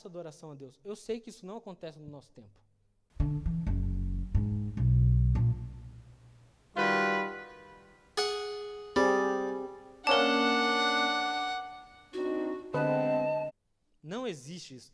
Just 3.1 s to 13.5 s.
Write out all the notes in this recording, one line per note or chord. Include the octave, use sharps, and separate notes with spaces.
D3
E3
F#1
G#2
B1
A#2
D#3 G3 F4 F#4 B4
G#4 F#5
G3 C4 G4 G#4
A#3 C#4 D4 A#4 D5 F#5 A5
C4 D4 D#4 F#4
D3 G#3 B3 C4 B4 D#5 A5